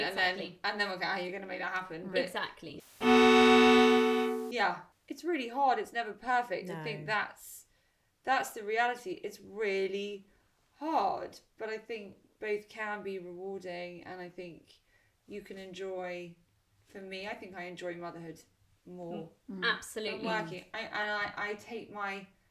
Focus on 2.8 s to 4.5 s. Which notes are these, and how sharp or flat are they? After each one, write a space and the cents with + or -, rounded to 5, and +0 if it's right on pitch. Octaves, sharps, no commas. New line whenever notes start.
B3 +0 F#4 +20 A4 +0